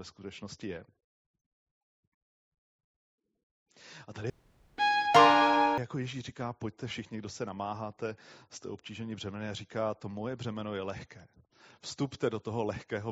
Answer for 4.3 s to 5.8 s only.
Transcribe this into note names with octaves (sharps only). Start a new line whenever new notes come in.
G#5
D4 A#4 F5 G#5 C6 D6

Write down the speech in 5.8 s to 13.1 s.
jako Ježíš říká, pojďte všichni, kdo se namáháte, jste obtíženi břemeny a říká, to moje břemeno je lehké. Vstupte do toho lehkého